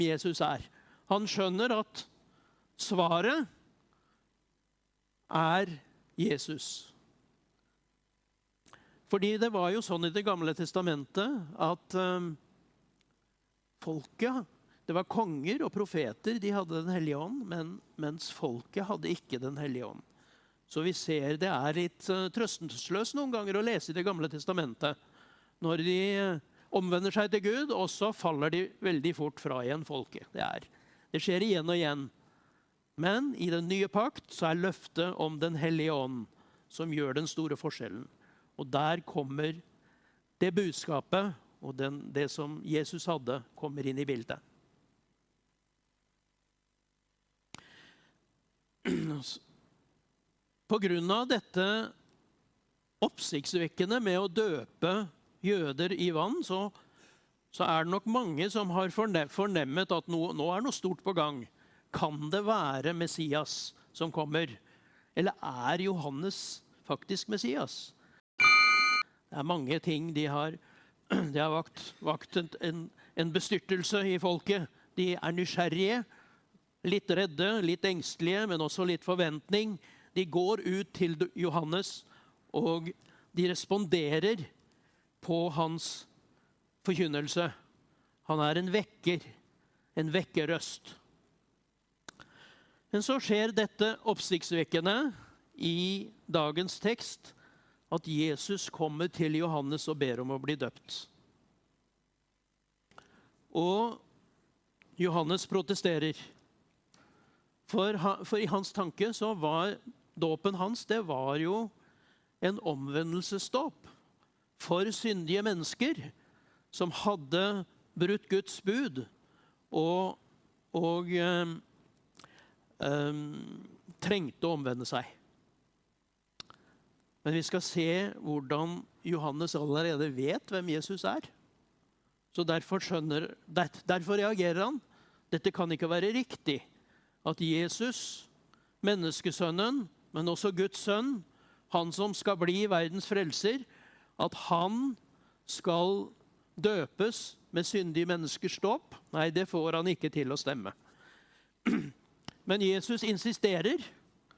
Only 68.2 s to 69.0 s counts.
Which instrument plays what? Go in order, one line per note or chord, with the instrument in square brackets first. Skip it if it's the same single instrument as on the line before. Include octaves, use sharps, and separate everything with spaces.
[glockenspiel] D#6 D7 [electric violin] F#6 C7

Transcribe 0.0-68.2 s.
Jesus er. Han skjønner at svaret er Jesus. Fordi det var jo sånn i Det gamle testamentet at um, folket Det var konger og profeter, de hadde Den hellige ånd, men, mens folket hadde ikke Den hellige ånd. Så vi ser det er litt trøstensløst noen ganger å lese i Det gamle testamentet. Når de uh, omvender seg til Gud, og så faller de veldig fort fra igjen folket. Det, er, det skjer igjen og igjen. Men i den nye pakt så er løftet om Den hellige ånd som gjør den store forskjellen. Og der kommer det budskapet og den, det som Jesus hadde, kommer inn i bildet. På grunn av dette oppsiktsvekkende med å døpe jøder i vann, så, så er det nok mange som har fornemmet at nå, nå er noe stort på gang. Kan det være Messias som kommer? Eller er Johannes faktisk Messias?